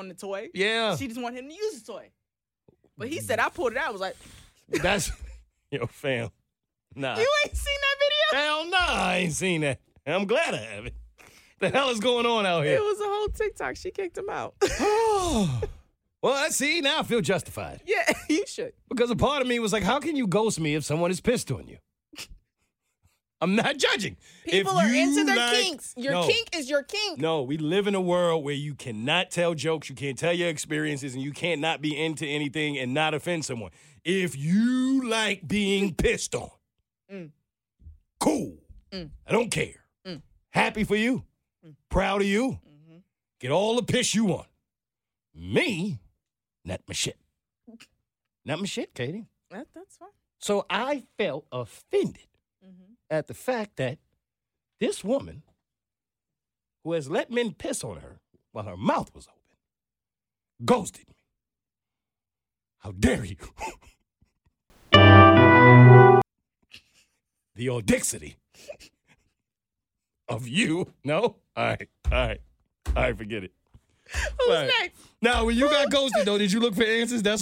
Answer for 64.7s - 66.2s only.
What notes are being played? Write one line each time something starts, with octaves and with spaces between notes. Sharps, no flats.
G2 G#3 E4 G4 D5
B2 B4
G#3 F#4 G4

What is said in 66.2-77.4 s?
the audacity of you. No? All right. All right. All right, forget it. Who's All right. next? Now, when you got ghosted, though, did you look for answers? That's